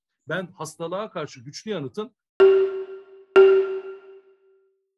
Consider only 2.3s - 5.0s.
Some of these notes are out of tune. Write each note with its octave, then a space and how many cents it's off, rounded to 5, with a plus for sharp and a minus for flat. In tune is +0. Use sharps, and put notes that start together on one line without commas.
G4 -25
G4 -25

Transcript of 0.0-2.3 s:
Ben hastalığa karşı güçlü yanıtın